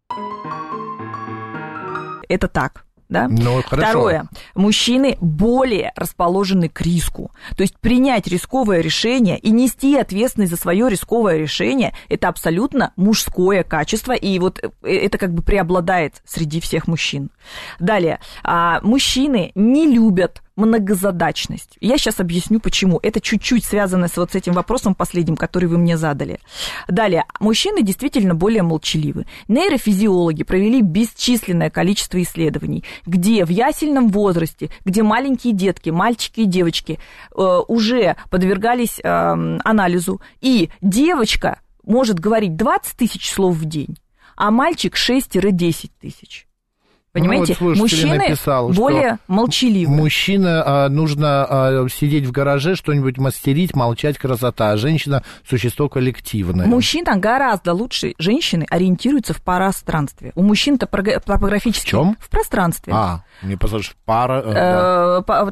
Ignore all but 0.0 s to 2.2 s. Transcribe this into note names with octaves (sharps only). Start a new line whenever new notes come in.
B5
G#3
C6
D#3
C#6
A3 C6
A2
C#6
A2
D#3 F6
E6
F#3
D6
D#6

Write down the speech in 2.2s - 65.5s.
Это так да? Ну, хорошо. Второе. Мужчины более расположены к риску. То есть принять рисковое решение и нести ответственность за свое рисковое решение– это абсолютно мужское качество, и вот э, это как бы преобладает среди всех мужчин. Далее. А, мужчины не любят многозадачность. Я сейчас объясню, почему. Это чуть-чуть связано с вот с этим вопросом последним, который вы мне задали. Далее, мужчины действительно более молчаливы. Нейрофизиологи провели бесчисленное количество исследований, где в ясельном возрасте, где маленькие детки, мальчики и девочки э, уже подвергались э, анализу, и девочка может говорить 20 тысяч слов в день, а мальчик 6-10 тысяч. Понимаете, ну, вот мужчины написал, более молчаливы. Мужчина а, нужно а, сидеть в гараже, что-нибудь мастерить, молчать, красота. А женщина существо коллективное. Мужчина гораздо лучше женщины ориентируется в пространстве. У мужчин топографический... В чем? В пространстве. А, мне послушаешь, пара... Э, да.